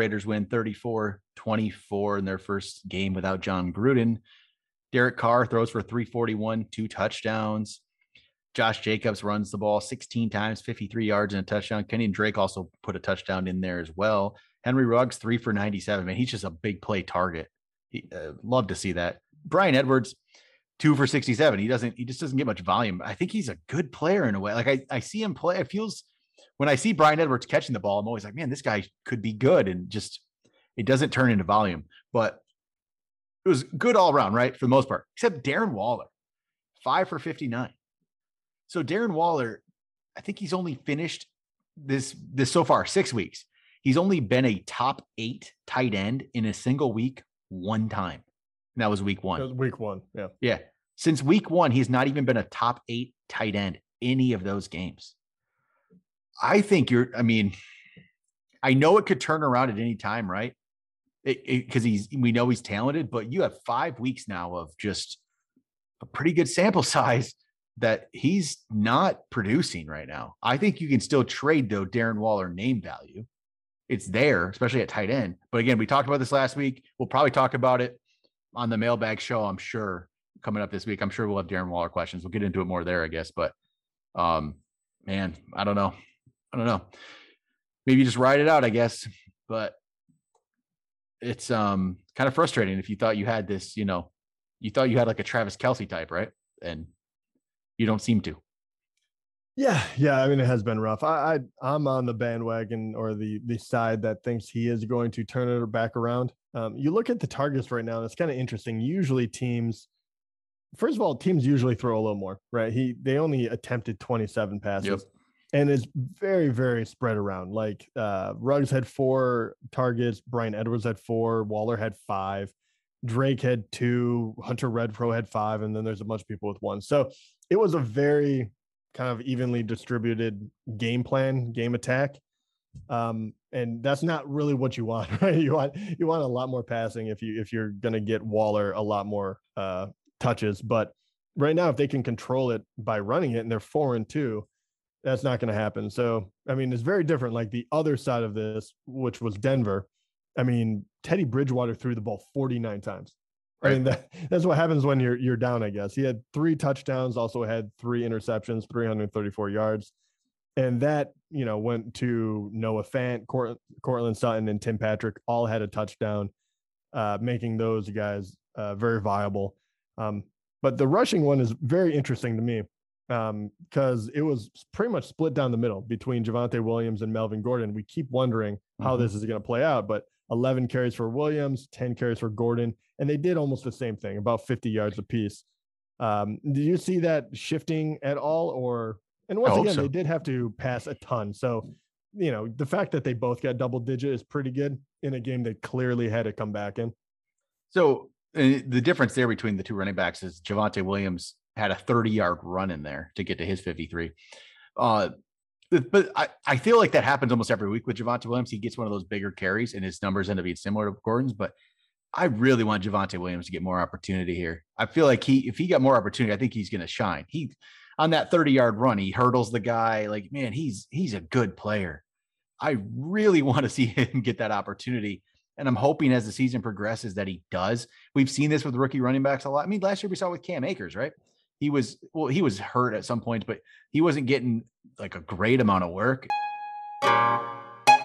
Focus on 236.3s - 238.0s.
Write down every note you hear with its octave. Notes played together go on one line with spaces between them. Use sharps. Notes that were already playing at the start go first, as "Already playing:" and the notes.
Already playing: G#5
A#2 G3 C#4
G#5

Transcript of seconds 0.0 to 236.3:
Raiders win 34 24 in their first game without Jon Gruden. Derek Carr throws for 341, two touchdowns. Josh Jacobs runs the ball 16 times, 53 yards and a touchdown. Kenyan Drake also put a touchdown in there as well. Henry Ruggs, three for 97. Man, he's just a big play target. He, uh, love to see that. Bryan Edwards, two for 67. He doesn't, he just doesn't get much volume. I think he's a good player in a way. Like I, I see him play. It feels when I see Bryan Edwards catching the ball, I'm always like, man, this guy could be good. And just, it doesn't turn into volume, but it was good all around, right? For the most part, except Darren Waller, five for 59. So Darren Waller, I think he's only finished this this so far six weeks. He's only been a top eight tight end in a single week one time. And that was week one. Was week one. Yeah. Yeah. Since week one, he's not even been a top eight tight end any of those games. I think you're, I mean, I know it could turn around at any time, right? because he's we know he's talented, but you have five weeks now of just a pretty good sample size that he's not producing right now. I think you can still trade though Darren Waller name value. It's there, especially at tight end. But again, we talked about this last week. We'll probably talk about it on the mailbag show, I'm sure, coming up this week. I'm sure we'll have Darren Waller questions. We'll get into it more there, I guess. But um, man, I don't know. I don't know. Maybe just ride it out, I guess. But it's um kind of frustrating if you thought you had this, you know, you thought you had like a Travis Kelce type, right? And you don't seem to. Yeah, yeah. I mean, it has been rough. I, I I'm on the bandwagon or the the side that thinks he is going to turn it back around. Um, you look at the targets right now, and it's kind of interesting. Usually, teams, first of all, teams usually throw a little more, right? He they only attempted 27 passes. Yep. And it's very, very spread around. Like uh Ruggs had four targets, Bryan Edwards had four, Waller had five. Drake had two, Hunter Renfrow had five, and then there's a bunch of people with one. So it was a very kind of evenly distributed game plan, game attack. Um, and that's not really what you want, right? You want you want a lot more passing if you if you're gonna get Waller a lot more uh touches. But right now, if they can control it by running it and they're four and two, that's not gonna happen. So I mean, it's very different. Like the other side of this, which was Denver. I mean, Teddy Bridgewater threw the ball 49 times. Right. I mean, that, that's what happens when you're you're down, I guess. He had three touchdowns, also had three interceptions, 334 yards. And that, you know, went to Noah Fant, Court, Courtland Sutton, and Tim Patrick, all had a touchdown, uh, making those guys uh, very viable. Um, but the rushing one is very interesting to me because um, it was pretty much split down the middle between Javonte Williams and Melvin Gordon. We keep wondering how mm-hmm. this is going to play out, but 11 carries for Williams, 10 carries for Gordon, and they did almost the same thing, about 50 yards apiece. Um, did you see that shifting at all? Or, and once again, so. they did have to pass a ton. So, you know, the fact that they both got double digit is pretty good in a game that clearly had to come back in. So, uh, the difference there between the two running backs is Javonte Williams had a 30 yard run in there to get to his 53. Uh, but I, I feel like that happens almost every week with Javonte Williams. He gets one of those bigger carries and his numbers end up being similar to Gordon's. But I really want Javonte Williams to get more opportunity here. I feel like he, if he got more opportunity, I think he's going to shine. He, on that 30 yard run, he hurdles the guy. Like, man, he's, he's a good player. I really want to see him get that opportunity. And I'm hoping as the season progresses that he does. We've seen this with rookie running backs a lot. I mean, last year we saw with Cam Akers, right? He was well, he was hurt at some points, but he wasn't getting like a great amount of work.